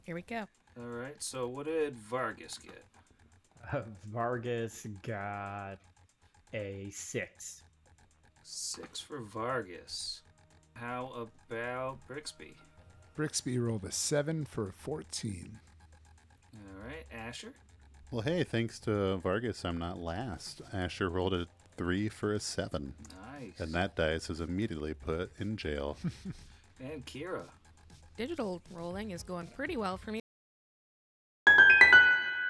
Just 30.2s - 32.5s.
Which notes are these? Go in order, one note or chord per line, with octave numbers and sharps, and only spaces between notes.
G#6
G6
D#7
B6
F#6